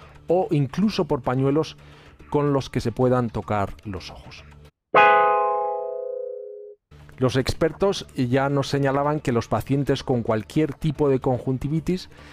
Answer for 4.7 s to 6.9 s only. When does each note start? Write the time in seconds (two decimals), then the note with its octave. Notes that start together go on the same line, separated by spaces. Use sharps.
4.94 G#4 B4 C5 E5 F#5 G#5